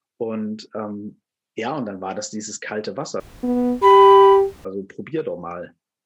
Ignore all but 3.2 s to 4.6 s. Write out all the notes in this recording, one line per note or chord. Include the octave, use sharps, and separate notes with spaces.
B3
G4 B5